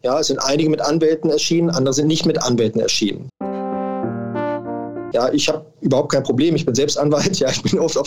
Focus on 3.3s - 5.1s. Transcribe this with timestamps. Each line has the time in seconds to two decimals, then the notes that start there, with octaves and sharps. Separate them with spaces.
3.41 G3 C4
3.72 G3
4.03 A#2
4.34 D4 F4
4.65 A#3 D4
4.96 F4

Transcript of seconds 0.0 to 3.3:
Ja, es sind einige mit Anwälten erschienen, andere sind nicht mit Anwälten erschienen.